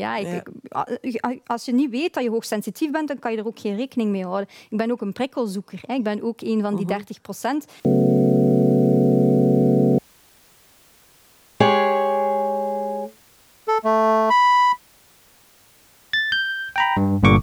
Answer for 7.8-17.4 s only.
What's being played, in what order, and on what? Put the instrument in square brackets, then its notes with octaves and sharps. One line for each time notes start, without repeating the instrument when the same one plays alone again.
[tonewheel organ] C#3 F#3 A3 B3
[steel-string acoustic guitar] G#3 G4 G#4 C#5
[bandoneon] A4
A3
B5
[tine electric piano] A6
G6
G5 A#5 B5
G2
G1 G2 A#2 D3 C#6 D6